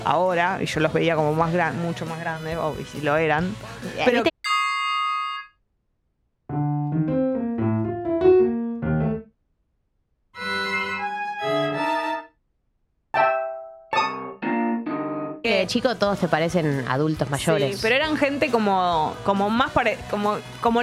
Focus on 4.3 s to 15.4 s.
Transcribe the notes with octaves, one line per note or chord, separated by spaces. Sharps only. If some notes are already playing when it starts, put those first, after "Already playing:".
C#6 D#6 G#6 C7
D3
D#3
C4
A#3
A2
F4
E4
F#4
A#3
D#2
A3
G3 B4 C6 E6 F#6
G#5
D3 G#4 E5 G#6
D#4 A#4 E5 A5
E5 G5 A5
C2 C#5 A5 D#6
A#3 D4 F4
G2 D3 D#4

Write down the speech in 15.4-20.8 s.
que, de chico todos te parecen adultos mayores. Sí, pero eran gente como, como más pare- como, como